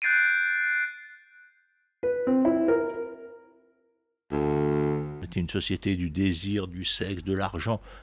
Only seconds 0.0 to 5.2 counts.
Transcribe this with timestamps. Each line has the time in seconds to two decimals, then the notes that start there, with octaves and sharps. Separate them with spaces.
0.02 F#6 G6 A6 C7 D7 D#7
2.03 B4
2.27 C4
2.45 E4
2.68 A#4
4.32 D2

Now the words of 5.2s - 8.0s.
était une société du désir, du sexe, de l'argent.